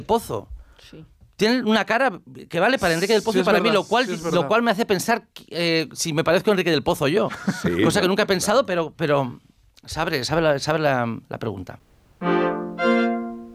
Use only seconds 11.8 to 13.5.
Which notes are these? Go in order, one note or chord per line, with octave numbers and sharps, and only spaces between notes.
F3 A3 D4 G4
A#3 F4 C5 F5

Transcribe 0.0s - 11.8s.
Pozo. Sí. Tiene una cara que vale para Enrique del Pozo Sí, y para mí, verdad, lo cual, sí, lo cual me hace pensar eh, si me parezco a Enrique del Pozo yo. Sí, Cosa que nunca he pensado, pero, pero sabe, sabe, la, sabe la, la pregunta.